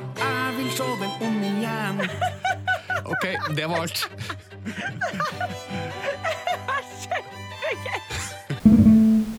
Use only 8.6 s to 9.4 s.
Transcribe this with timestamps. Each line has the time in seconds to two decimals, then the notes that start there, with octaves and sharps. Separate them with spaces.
8.65 A3
8.72 A#3
8.79 G2
8.85 A3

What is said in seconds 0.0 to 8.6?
jeg vil se den om igjen. Ok, det var alt. Det er